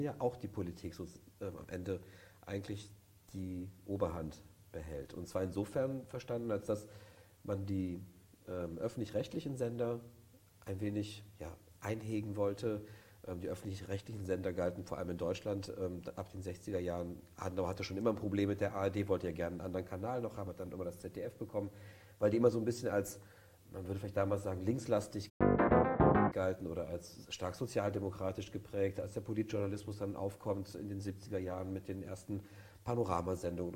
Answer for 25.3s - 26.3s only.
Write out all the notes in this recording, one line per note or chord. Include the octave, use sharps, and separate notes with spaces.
G1 B3 F4
G3 A#3 C4 D4 E4 F4
E2 B2 F3 A3 B3
C4
D2 G#2 C3 F3
G#2 G#3 C4 F#4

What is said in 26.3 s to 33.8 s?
galten oder als stark sozialdemokratisch geprägt, als der Politjournalismus dann aufkommt in den 70er Jahren mit den ersten Panoramasendungen